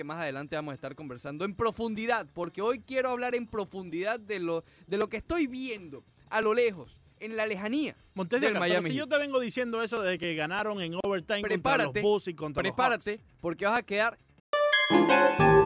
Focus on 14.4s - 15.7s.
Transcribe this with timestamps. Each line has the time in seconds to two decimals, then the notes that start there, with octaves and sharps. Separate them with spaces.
14.53 D5
14.72 C6 G#6
14.90 E3 G#3 C#4 D4 F4
15.09 C#4 C5 F#5 G#5 A5
15.38 A1 D#2 G4 G#5 A5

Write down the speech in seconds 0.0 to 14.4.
más adelante vamos a estar conversando en profundidad, porque hoy quiero hablar en profundidad de lo, de lo que estoy viendo a lo lejos, en la lejanía Montes de del Miami si yo te vengo diciendo eso de que ganaron en overtime contra Prepárate, los Bulls y contra Prepárate, los Hawks. porque vas a quedar